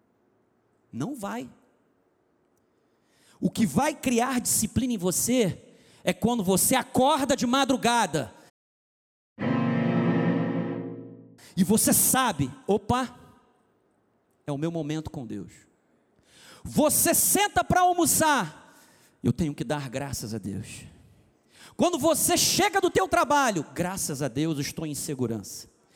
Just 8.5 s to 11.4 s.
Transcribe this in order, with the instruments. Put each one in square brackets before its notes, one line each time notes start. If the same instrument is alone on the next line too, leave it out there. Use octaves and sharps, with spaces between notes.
[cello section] A#2 C#3 E3 F3 A#3 C4